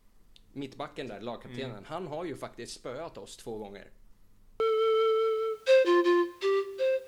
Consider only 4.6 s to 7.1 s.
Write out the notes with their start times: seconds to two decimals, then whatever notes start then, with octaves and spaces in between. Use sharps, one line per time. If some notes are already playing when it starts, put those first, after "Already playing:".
Already playing: A4
5.67 C5
5.86 F4
6.04 F4
6.42 G4
6.79 C5